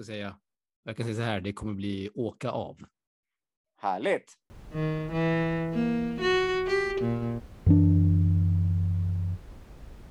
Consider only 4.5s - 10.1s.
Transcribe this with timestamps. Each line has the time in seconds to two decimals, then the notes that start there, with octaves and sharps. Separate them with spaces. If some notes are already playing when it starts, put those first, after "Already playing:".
4.74 D#3
5.12 E3
5.73 A#3
6.21 F#4
6.67 G4
7.01 A#2
7.66 F#2 E3 D4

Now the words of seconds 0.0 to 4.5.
säga. Jag kan säga så här, det kommer bli åka av. Härligt.